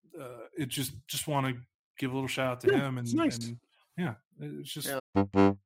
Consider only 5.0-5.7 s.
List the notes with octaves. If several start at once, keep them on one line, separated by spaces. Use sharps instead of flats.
G2
G2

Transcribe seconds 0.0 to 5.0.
uh, it just just want to give a little shout out to yeah, him and, nice. and, yeah, it's just yeah.